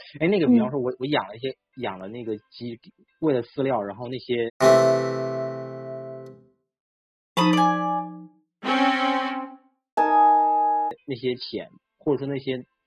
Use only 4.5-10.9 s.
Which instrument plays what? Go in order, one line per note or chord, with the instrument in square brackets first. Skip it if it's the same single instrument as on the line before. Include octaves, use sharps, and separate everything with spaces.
[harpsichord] C3 E3 A3
[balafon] F3 D#4 [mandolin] A5 B5 D#6
[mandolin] D5 G#5
[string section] C4 C#4
[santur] D#4 A#4 G#5 A5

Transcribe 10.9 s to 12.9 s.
那些钱或者说那些